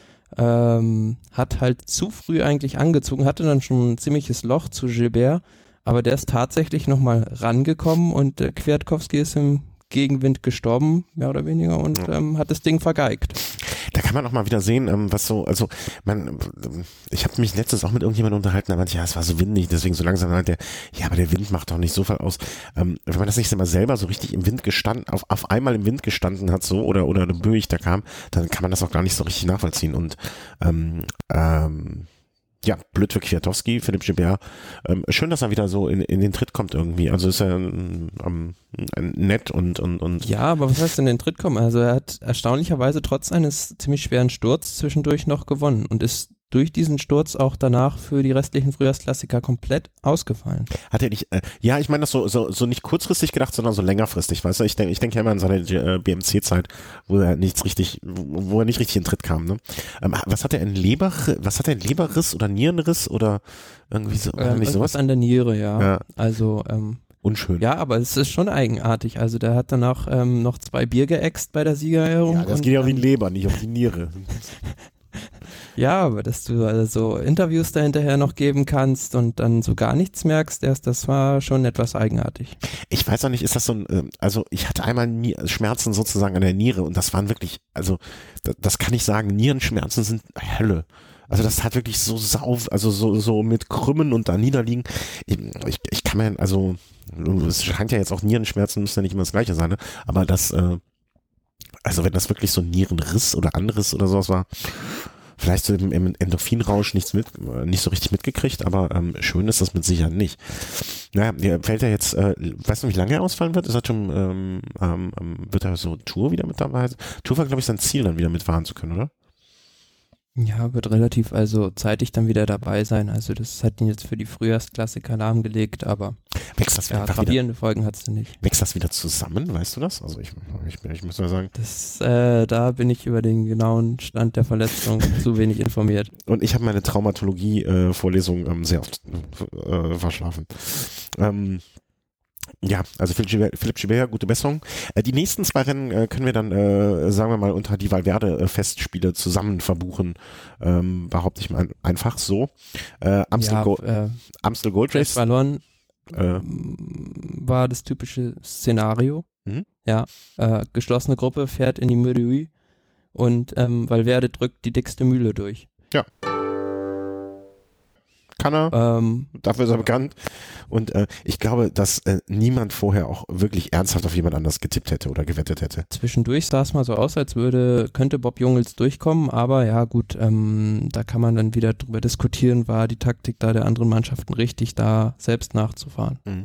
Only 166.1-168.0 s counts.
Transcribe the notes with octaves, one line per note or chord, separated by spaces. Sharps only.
G2 A4 D5